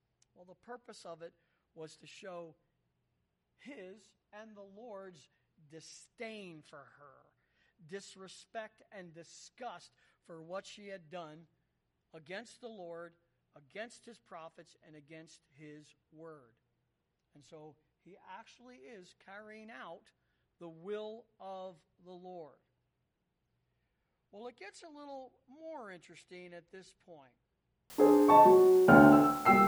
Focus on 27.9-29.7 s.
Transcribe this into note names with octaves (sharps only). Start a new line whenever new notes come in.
D4 G#4 C5
D#5 A5 C#6
F#3
D2 D3 C#5 G5 F6
E6
D#2 G3 G5 E6 C7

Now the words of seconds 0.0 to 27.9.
Well, the purpose of it was to show his and the Lord's disdain for her, disrespect and disgust for what she had done against the Lord, against his prophets, and against his word. And so he actually is carrying out the will of the Lord. Well, it gets a little more interesting at this point.